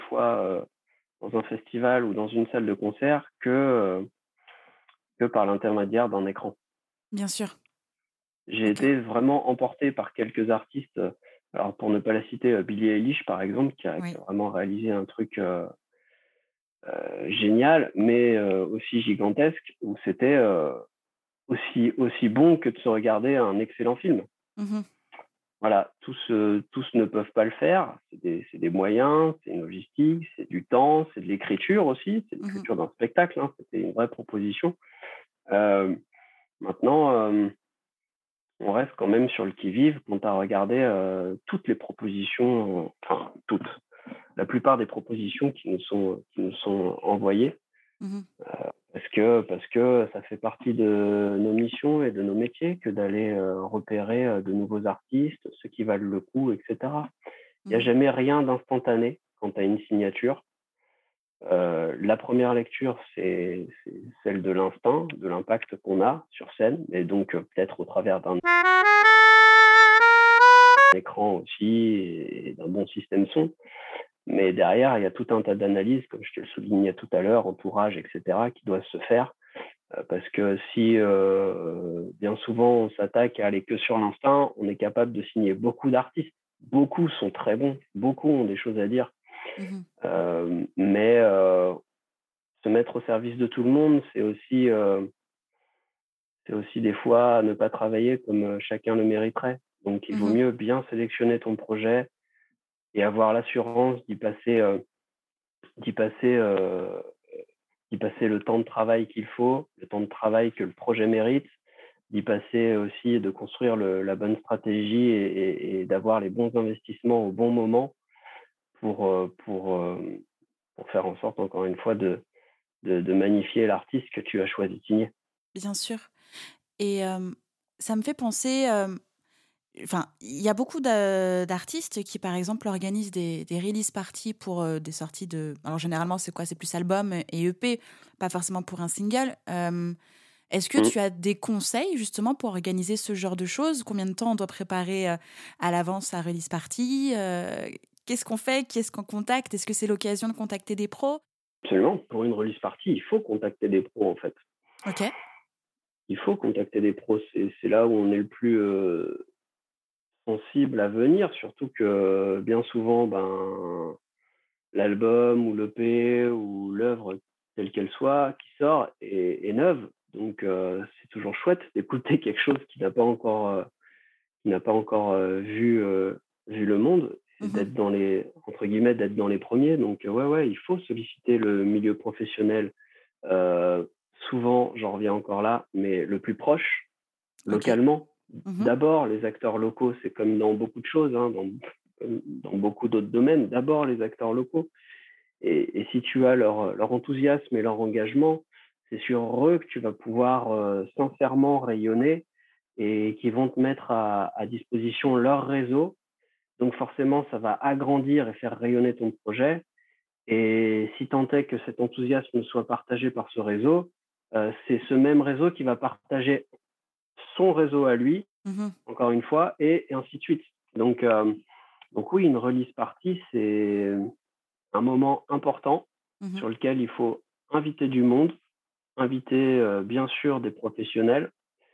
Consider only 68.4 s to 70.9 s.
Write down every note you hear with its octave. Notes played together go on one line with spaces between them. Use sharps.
F4
F#4
G#4
A4
A#4
B4
C#5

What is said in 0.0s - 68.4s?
fois dans un festival ou dans une salle de concert que que par l'intermédiaire d'un écran. Bien sûr. J'ai été vraiment emporté par quelques artistes. Alors pour ne pas la citer, Billie Eilish par exemple, qui a, vraiment réalisé un truc génial, mais euh, aussi gigantesque, où c'était euh, aussi, aussi bon que de se regarder un excellent film. Mmh voilà, tous, tous ne peuvent pas le faire. C'est des, des, moyens, c'est une logistique, c'est du temps, c'est de l'écriture aussi. C'est mmh l'écriture d'un spectacle. Hein, C'était une vraie proposition. Euh, maintenant, on reste quand même sur le qui-vive quand à regarder toutes les propositions, enfin toutes, la plupart des propositions qui nous sont, qui nous sont envoyées. Mmh euh, parce, que, parce que ça fait partie de nos missions et de nos métiers que d'aller euh, repérer euh, de nouveaux artistes, ceux qui valent le coup, etc. Il n'y a mmh jamais rien d'instantané quant à une signature. la première lecture, c'est celle de l'instinct, de l'impact qu'on a sur scène, et donc peut-être au travers d'un